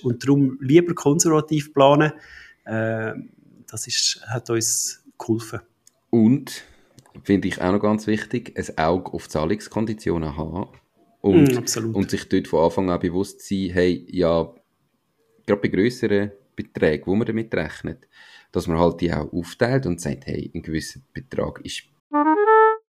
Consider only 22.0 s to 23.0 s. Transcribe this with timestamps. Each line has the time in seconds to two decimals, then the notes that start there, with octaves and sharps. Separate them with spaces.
22.13 D4
22.24 D#4
22.35 G#4
22.46 A4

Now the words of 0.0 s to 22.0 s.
Und darum lieber konservativ planen, äh, das ist, hat uns geholfen. Und, finde ich auch noch ganz wichtig, ein Auge auf Zahlungskonditionen haben. Und, mm, und sich dort von Anfang an bewusst sein, hey, ja, gerade bei grösseren Beträgen, wo man damit rechnet, dass man halt die auch aufteilt und sagt, hey, ein gewisser Betrag ist